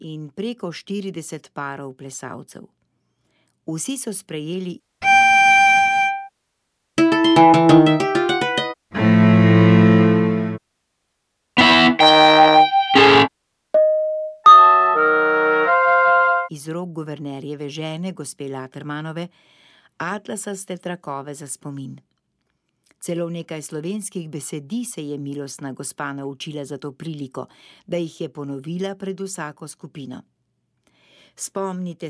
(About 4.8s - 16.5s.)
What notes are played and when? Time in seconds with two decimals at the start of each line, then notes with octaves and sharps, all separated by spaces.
5.05 G5
6.98 E4
7.12 A4
7.24 C6
7.36 E3
7.54 E3
7.69 D#3
7.86 E5
8.00 G4
8.15 F4
8.29 F#5
8.41 B4
8.57 D#5
8.94 A2 F3 A3
11.58 B3 E4 E5
12.00 D#3 G5
12.95 C#4 G#4 A4
13.74 D#5
14.46 F#3 E5 A5 D#6
14.95 D#3 F#3 A#4
15.66 C5 F5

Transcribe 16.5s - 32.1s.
iz rok guvernerjeve žene, gospe Latermanove, atlasaste trakove za spomin. Celo nekaj slovenskih besedi se je milostna gospa naučila za to priliko, da jih je ponovila pred vsako skupino. Spomnite